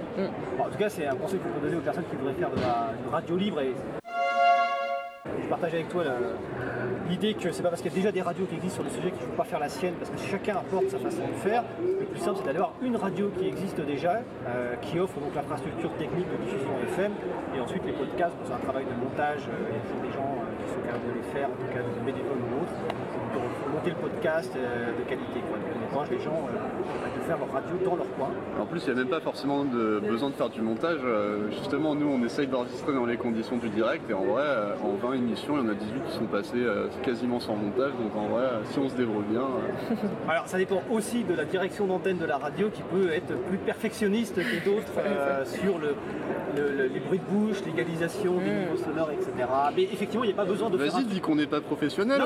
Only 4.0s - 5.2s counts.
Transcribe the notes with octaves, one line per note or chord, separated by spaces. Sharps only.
C#5 F5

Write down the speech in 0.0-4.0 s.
Mm. en tout cas, c'est un conseil que je peux donner aux personnes qui voudraient faire de la radio libre et